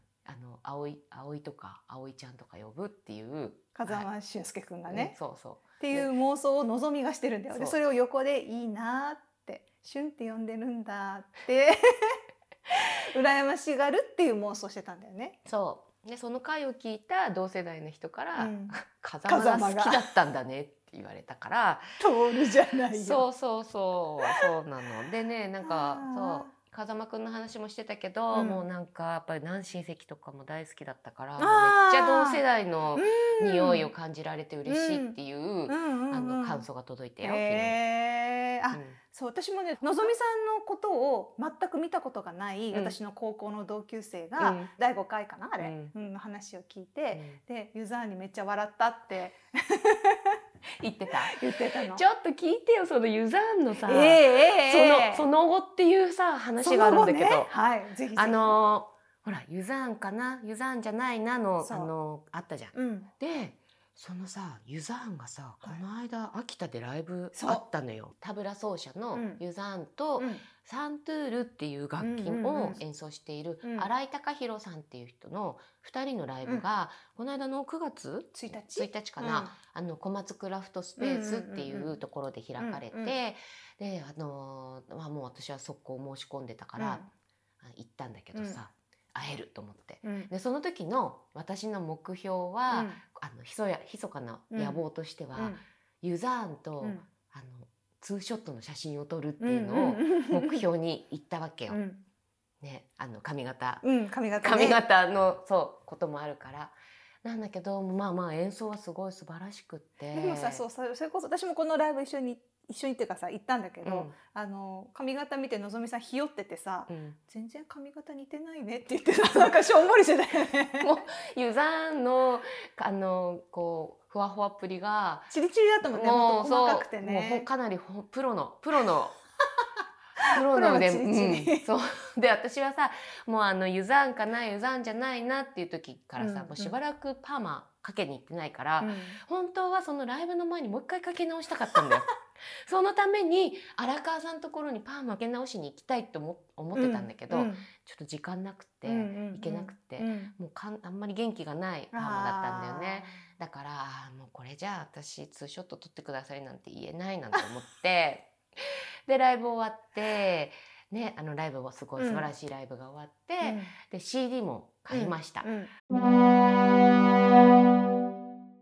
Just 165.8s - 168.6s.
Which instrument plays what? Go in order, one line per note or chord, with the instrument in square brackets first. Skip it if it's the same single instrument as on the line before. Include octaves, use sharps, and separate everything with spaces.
[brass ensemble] G3 B3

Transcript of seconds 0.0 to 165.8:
あの葵葵とか葵ちゃんとか呼ぶっていう風間俊介くんがね、うんそうそっていう妄想を望みがしてるんだよでそれを横で「いいな」って「シュンって呼んでるんだ」って羨ましがるっていう妄想してたんだよね。うそう。でその回を聞いた同世代の人から「うん。風間が好きだったんだね」って言われたから。通るじゃないよ。そうそうそうそうなの。でねなんかそう風間くんの話もしてたけど、うん。もうなんかやっぱり男親戚とかも大好きだったからめっちゃ同世代のうん匂いを感じられて嬉しいっていう、あの感想が届いてよ、昨日。へーあ、うん。そう私もねのぞみさんのことを全く見たことがない、うん。私の高校の同級生が、うん。第5回かなあれ、うん。うんの話を聞いて、でユザーにめっちゃ笑ったって言ってた。言ってたの？ちょっと聞いてよそのユザーンのさ、ええええ。そのその後っていうさ話があるんだけど、ね。はいぜひぜひ。あのほらユザーンかな？ユザーンじゃないなのあのあったじゃん。うん。でそのさユザーンがさこはい。の間秋田でライブあったのよ。タブラ奏者のうん。ユザーンと、うん。サントゥールっていう楽器をん演奏しているうん。新井貴弘さんっていう人の 2人のライブが、この間の9月？1日？1日かな、あの小松クラフトスペースっていんうところで開かれて、であのーまあ、もう私は速攻申し込んでたから、あ行ったんだけどさ、会えると思って。うん。うんでその時の私の目標は、うん。あのひそや密かな野望としては、うん。ユザーンと、うん。あのツーショットの写真を撮るっていうのを目標に言ったわけよ。うん。ね、あの髪型。うん髪型ね。髪型のそうこともあるから。なんだけどまあまあ演奏はすごい素晴らしくって。でもさそうそそれこそ私もこのライブ一緒に一緒にっていうかさ行ったんだけど、うん。あの髪型見てのぞみさんひよっててさ、うん、全然髪型似てないねって言ってた。なんかしょんぼりしてたよね。もうユザーンのあのこうふわふわっぷりがチリチリだったもんね。もっと細かくてもうかなりほ プロのプロのプロの腕うん、そう。で私はさもうあのユザーンかなユザーンじゃないなっていう時からさ、うん。もうしばらくパーマかけに行ってないから、うん。本当はそのライブの前にもう一回かけ直したかったんだよ。そのために荒川さんのところにパーマかけ直しに行きたいと思思ってたんだけど、うんちょっと時間なくて、うんうんうん。行けなくて、うん。もうかんあんまり元気がないパーマだったんだよね。だからもうこれじゃあ私ツーショット撮ってくださいなんて言えないなんて思ってでライブ終わって ねあのライブはすごい素晴らしいライブが終わって、あーで CD も買いました、うんうん。